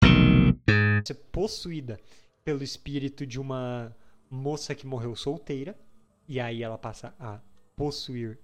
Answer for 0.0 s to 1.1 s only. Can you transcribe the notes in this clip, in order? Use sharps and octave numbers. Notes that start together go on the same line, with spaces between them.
F1 B1 C3 D#3
G#2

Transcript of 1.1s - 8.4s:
ser possuída pelo espírito de uma moça que morreu solteira. E aí ela passa a possuir